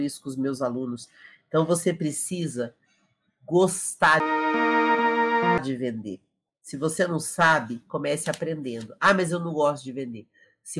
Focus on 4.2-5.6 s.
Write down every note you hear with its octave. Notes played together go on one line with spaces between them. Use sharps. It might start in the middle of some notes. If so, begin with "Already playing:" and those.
Already playing: D#4 A#4
A#3
A#3
F3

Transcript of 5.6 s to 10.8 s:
de vender. Se você não sabe, comece aprendendo. Ah, mas eu não gosto de vender. Se